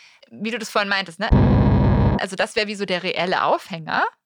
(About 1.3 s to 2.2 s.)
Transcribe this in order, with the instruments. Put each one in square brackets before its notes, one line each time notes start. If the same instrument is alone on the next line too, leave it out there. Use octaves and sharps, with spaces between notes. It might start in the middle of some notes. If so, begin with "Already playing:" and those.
[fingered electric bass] G#1 C#2 G2 B2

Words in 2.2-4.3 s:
Also das wäre wie so der reelle Aufhänger,